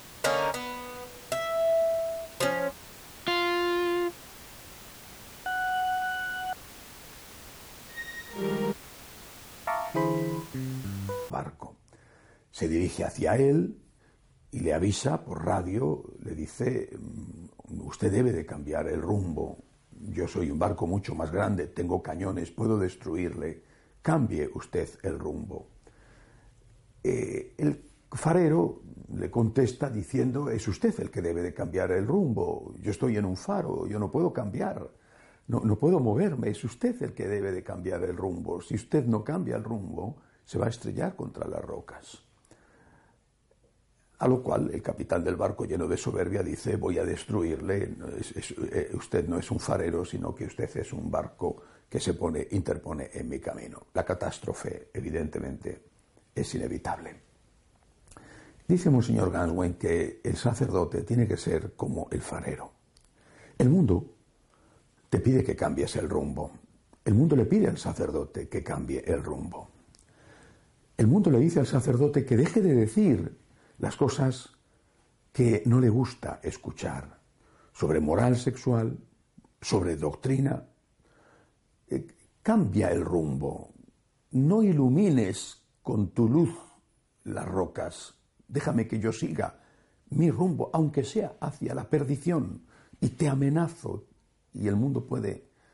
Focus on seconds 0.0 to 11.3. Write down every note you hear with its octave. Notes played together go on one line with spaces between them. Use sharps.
D3 A#3 C#4 D#4
B3
E5
F3 C#4
F4
F#5
A#6
D#3 F3 G3 G#3 A#4
E5 F5 A5 A#5 C#6 D6
D3 E3 E4 G#4 C5 B5
C3
G2
B4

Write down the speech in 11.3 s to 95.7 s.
barco. Se dirige hacia él y le avisa por radio, le dice, mm, usted debe de cambiar el rumbo, yo soy un barco mucho más grande, tengo cañones, puedo destruirle, cambie usted el rumbo. Eh, el farero le contesta diciendo, es usted el que debe de cambiar el rumbo, yo estoy en un faro, yo no puedo cambiar. No, no, puedo moverme, es usted el que debe de cambiar el rumbo. Si usted no cambia el rumbo, se va a estrellar contra las rocas. A lo cual el capitán del barco, lleno de soberbia, dice, voy a destruirle, es, es, eh, usted no es un farero, sino que usted es un barco que se pone, interpone en mi camino. La catástrofe, evidentemente, es inevitable. Dice Monseñor Ganswen que el sacerdote tiene que ser como el farero. El mundo te pide que cambies el rumbo. El mundo le pide al sacerdote que cambie el rumbo. El mundo le dice al sacerdote que deje de decir las cosas que no le gusta escuchar sobre moral sexual, sobre doctrina. Eh, cambia el rumbo. No ilumines con tu luz las rocas. Déjame que yo siga mi rumbo, aunque sea hacia la perdición, y te amenazo. Y el mundo puede